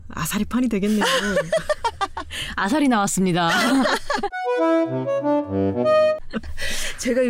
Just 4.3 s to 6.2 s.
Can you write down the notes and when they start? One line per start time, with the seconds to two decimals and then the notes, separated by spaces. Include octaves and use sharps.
4.32 F#5
4.47 B4
4.59 E4
4.88 C3
5.06 C#5
5.23 D4
5.46 G2
5.72 B2
5.85 D#5